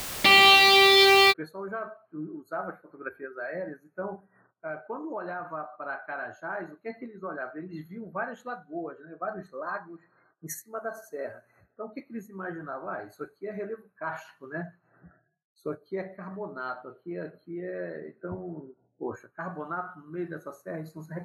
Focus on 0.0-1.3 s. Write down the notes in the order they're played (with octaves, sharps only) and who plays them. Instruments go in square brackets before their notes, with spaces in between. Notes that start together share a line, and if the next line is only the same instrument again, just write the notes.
[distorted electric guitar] G4